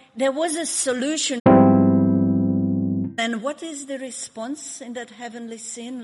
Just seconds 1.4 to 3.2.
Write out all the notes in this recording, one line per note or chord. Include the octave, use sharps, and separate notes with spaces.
G#2 F3 G3 B3 C4 E4